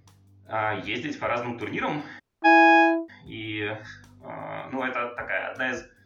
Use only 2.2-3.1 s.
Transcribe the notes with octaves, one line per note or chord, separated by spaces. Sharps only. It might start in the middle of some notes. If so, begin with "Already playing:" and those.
E4 G#5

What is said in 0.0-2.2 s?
а, ездить по разным турнирам.